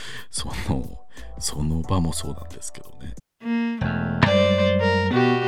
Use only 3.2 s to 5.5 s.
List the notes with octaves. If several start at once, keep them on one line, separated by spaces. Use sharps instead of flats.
A#3
E1 E2 A3
F#2 G3 G#3 C5 D5
A#4
B2 B3 F#4 G4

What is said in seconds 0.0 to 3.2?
その、その場もそうなんですけどね。